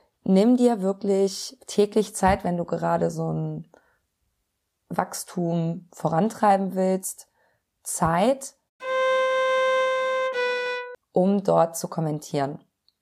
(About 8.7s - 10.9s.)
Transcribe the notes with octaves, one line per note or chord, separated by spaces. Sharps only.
C5
B4